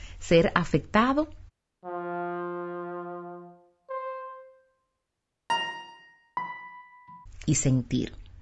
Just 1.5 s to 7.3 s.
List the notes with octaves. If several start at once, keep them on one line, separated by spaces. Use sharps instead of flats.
F3
C5
A#5
B5